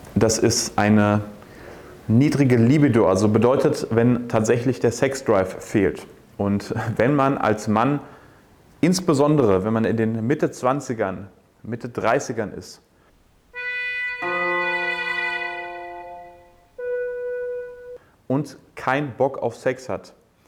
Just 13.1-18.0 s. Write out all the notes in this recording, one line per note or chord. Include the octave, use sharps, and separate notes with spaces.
B4
F3 B4
B4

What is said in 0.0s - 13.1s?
das ist eine niedrige Libido, also bedeutet, wenn tatsächlich der Sexdrive fehlt. Und wenn man als Mann, insbesondere wenn man in den Mitte 20ern, Mitte 30ern ist